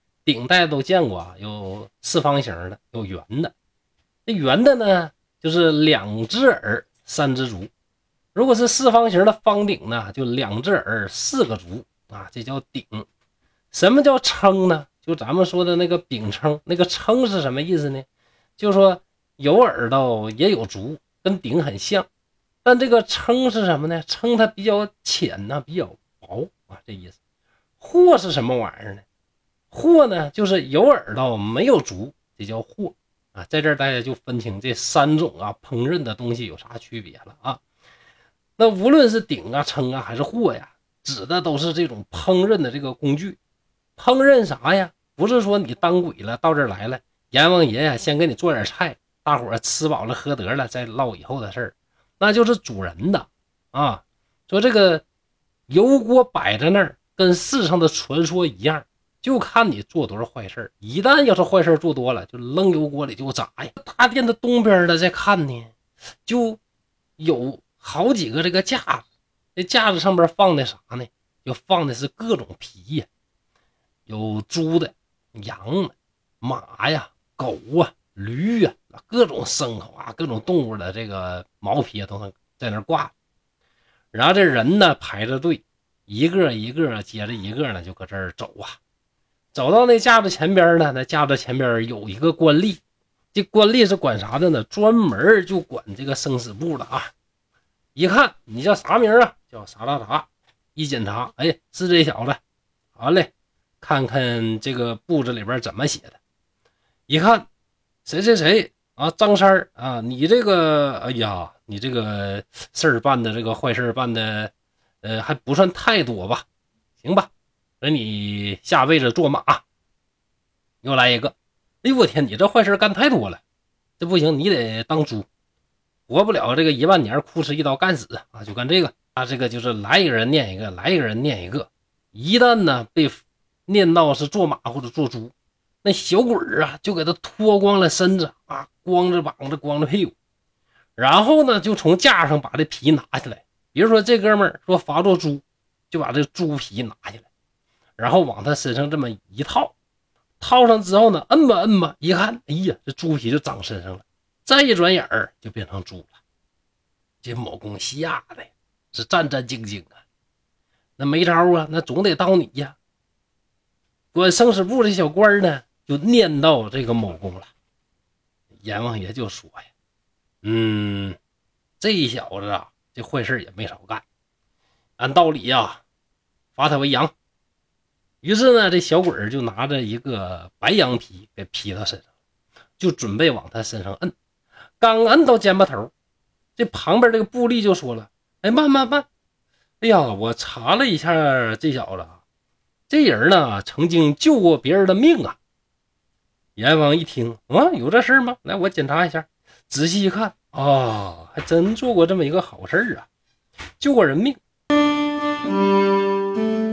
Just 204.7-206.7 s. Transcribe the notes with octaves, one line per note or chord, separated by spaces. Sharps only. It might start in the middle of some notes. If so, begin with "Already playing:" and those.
Already playing: D4
D4
G3
A3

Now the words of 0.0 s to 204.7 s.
鼎大家都见过啊，有四方形的，有圆的。那圆的呢，就是两只耳，三只足。如果是四方形的方鼎呢，就两只耳四个足啊，这叫鼎。什么叫称呢？就咱们说的那个饼称，那个称是什么意思呢？就说有耳朵也有足，跟鼎很像。但这个称是什么呢？称它比较浅呢，比较薄啊，这意思。货是什么玩意儿呢？货呢，就是有耳朵没有足，这叫货啊。在这儿大家就分清这三种啊烹饪的东西有啥区别了啊。那无论是鼎啊、称啊，还是货呀，指的都是这种烹饪的这个工具。烹饪啥呀？不是说你当鬼了到这儿来了，阎王爷呀先给你做点菜，大伙儿吃饱了喝得了再唠以后的事儿，那就是主人的啊。说这个油锅摆在那儿，跟世上的传说一样，就看你做多少坏事一旦要是坏事做多了，就扔油锅里就砸呀。大殿的东边的在看呢，就有。好几个这个架子，这架子上边放的啥呢？就放的是各种皮呀，有猪的、羊的、马呀、狗啊、驴啊，各种牲口啊、各种动物的这个毛皮啊，都能在那挂。然后这人呢排着队，一个一个接着一个呢，就搁这儿走啊。走到那架子前边呢，那架子前边有一个官吏，这官吏是管啥的呢？专门就管这个生死簿的啊。一看你叫啥名啊？叫啥啥啥。一检查，哎，是这小子。好嘞，看看这个簿子里边怎么写的。一看，谁谁谁啊，张三啊，你这个，哎呀，你这个事儿办的，这个坏事办的，呃，还不算太多吧？行吧，给你下辈子做马。又来一个，哎呦我天，你这坏事干太多了，这不行，你得当猪，活不了这个一万年，哭哧一刀干死啊！就干这个，他这个就是来一个人念一个，来一个人念一个，一旦呢被念到是做马或者做猪，那小鬼啊就给他脱光了身子啊，光着膀子，光着屁股，然后呢就从架上把这皮拿下来，比如说这哥们儿说罚做猪，就把这猪皮拿下来，然后往他身上这么一套。套上之后呢，摁吧摁吧，一看，哎呀，这猪皮就长身上了。再一转眼儿就变成猪了。这某公吓得是战战兢兢啊。那没招啊，那总得到你呀。管生死簿的小官呢，就念到这个某公了。阎王爷就说呀：“嗯，这小子啊，这坏事也没少干。按道理呀，罚他为羊。”于是呢，这小鬼儿就拿着一个白羊皮给披他身上，就准备往他身上摁。刚摁到肩膀头，这旁边这个布吏就说了：“哎，慢慢慢！哎呀，我查了一下这小子，这人呢曾经救过别人的命啊。”阎王一听，啊，有这事吗？来，我检查一下。仔细一看，啊，还真做过这么一个好事啊，救过人命。